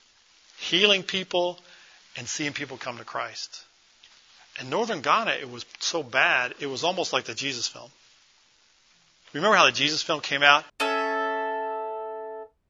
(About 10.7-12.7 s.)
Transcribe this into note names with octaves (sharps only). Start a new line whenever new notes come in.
C#4 A4 E5